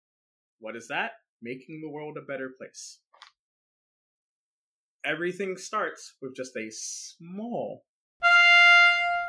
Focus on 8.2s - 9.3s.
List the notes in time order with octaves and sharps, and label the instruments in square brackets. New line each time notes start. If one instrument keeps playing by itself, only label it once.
[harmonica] F5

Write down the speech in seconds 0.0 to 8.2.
What is that? Making the world a better place. Everything starts with just a small